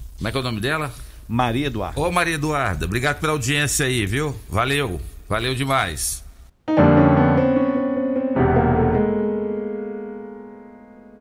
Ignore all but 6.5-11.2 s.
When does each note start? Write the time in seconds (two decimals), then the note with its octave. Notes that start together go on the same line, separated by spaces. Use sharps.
6.68 D#4
6.77 F2 D3 G3 A#3 D4
6.97 C#4
7.17 B3
7.37 C4
7.56 C#4
7.76 C4
7.96 C4
8.16 C4
8.35 E1 E2 C3 B3
8.56 A#3
8.76 A3
8.95 G#3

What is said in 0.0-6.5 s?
Como é que é o nome dela? Maria Eduarda. Ô Maria Eduarda, obrigado pela audiência aí, viu? Valeu, valeu demais.